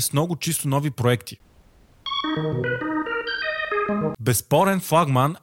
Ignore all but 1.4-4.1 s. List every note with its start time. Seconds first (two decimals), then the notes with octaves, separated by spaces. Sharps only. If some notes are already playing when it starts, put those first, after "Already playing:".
2.06 C#6
2.24 D#4
2.36 D#3
2.52 B2
2.64 B4
2.81 D#4
3.06 A#4
3.27 G6
3.42 D#5
3.71 G#4
3.89 G#3
4.01 D#3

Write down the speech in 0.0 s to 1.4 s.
с много чисто нови проекти.